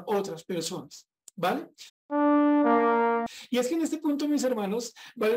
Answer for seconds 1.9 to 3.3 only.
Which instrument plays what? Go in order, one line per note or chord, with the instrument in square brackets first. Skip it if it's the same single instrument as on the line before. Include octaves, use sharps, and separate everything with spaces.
[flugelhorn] D4
A#3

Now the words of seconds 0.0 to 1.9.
otras personas. ¿Vale?